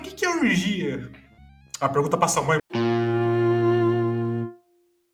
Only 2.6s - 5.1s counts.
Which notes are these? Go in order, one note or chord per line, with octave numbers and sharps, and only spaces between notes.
A#2 F4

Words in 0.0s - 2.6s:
o que, que é orgia? A pergunta pra sua mãe,